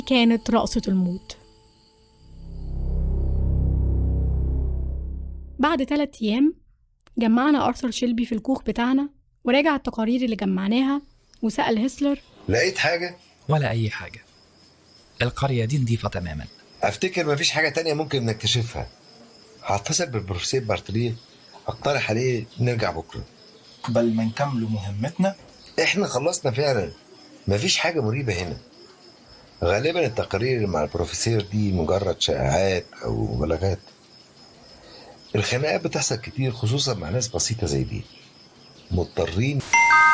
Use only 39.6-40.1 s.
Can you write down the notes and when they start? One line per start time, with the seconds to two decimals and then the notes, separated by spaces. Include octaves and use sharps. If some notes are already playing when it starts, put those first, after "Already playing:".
39.73 A#5 C7
39.90 D#6 G6